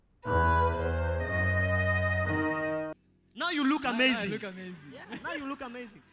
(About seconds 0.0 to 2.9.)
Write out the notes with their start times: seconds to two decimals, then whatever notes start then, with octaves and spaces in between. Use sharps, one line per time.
0.25 E2 B4
0.75 E2 C5
1.24 F#2 D#5
2.24 D#3